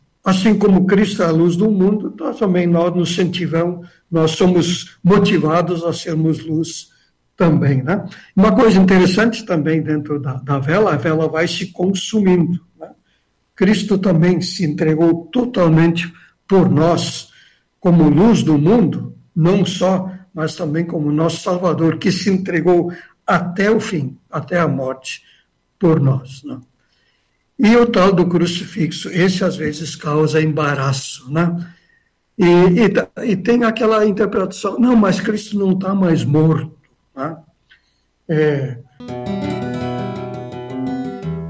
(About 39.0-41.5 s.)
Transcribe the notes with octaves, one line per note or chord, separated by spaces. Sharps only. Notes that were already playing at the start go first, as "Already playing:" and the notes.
Already playing: B3
B2
G3 E4
B2 D4
E4
B3
E4
B2
G3
B2
B3
B2
C3
B3
G3
E2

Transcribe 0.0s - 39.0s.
assim como Cristo é a luz do mundo, nós também nós nos sentimos, nós somos motivados a sermos luz também. Né? Uma coisa interessante também dentro da, da vela, a vela vai se consumindo. Né? Cristo também se entregou totalmente por nós como luz do mundo, não só, mas também como nosso Salvador, que se entregou até o fim, até a morte, por nós. Né? E o tal do crucifixo, esse às vezes causa embaraço, né? E, e, e tem aquela interpretação, não, mas Cristo não está mais morto. Né? É,